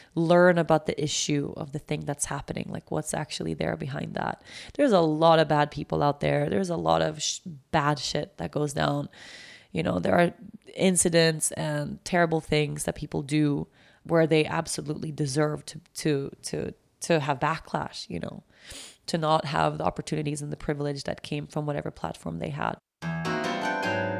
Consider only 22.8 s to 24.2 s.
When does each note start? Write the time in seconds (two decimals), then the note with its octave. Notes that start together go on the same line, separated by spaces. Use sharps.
23.02 E2
23.25 A#3 C4 D#4 F#4 E5
23.44 G3 B3 C4 E4 F4
23.61 D4 F#5 G5
23.82 G#2 F#3 C4 G5 G#5 C6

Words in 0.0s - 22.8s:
learn about the issue of the thing that's happening like what's actually there behind that. There's a lot of bad people out there. There's a lot of sh- bad shit that goes down. You know there are incidents and terrible things that people do where they absolutely deserve to to to to have backlash you know to not have the opportunities and the privilege that came from whatever platform they had